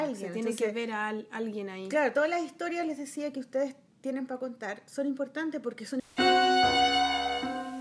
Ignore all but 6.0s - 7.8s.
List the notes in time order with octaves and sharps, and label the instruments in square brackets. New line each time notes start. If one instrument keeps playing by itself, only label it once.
[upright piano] C4 F#4 [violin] F#5
[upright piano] C#2
C4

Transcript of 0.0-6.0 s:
alguien. Se tiene que Entonces, ver a al- alguien ahí. Claro, todas las historias les decía que ustedes tienen para contar son importantes porque son